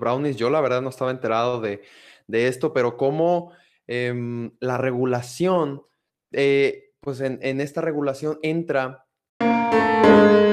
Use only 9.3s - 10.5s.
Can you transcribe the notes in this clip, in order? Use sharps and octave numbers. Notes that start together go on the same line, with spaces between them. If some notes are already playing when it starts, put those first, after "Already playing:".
A#3
A3
G#3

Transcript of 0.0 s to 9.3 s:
brownies. Yo la verdad no estaba enterado de, de esto, pero cómo eh, la regulación, eh, pues en, en, esta regulación entra